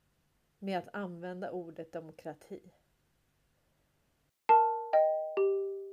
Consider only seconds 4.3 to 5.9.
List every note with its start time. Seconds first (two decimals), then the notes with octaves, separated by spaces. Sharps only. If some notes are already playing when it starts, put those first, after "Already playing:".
4.49 A#4 A5
4.93 D#5 G5
5.37 G4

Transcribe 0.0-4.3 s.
med att använda ordet demokrati.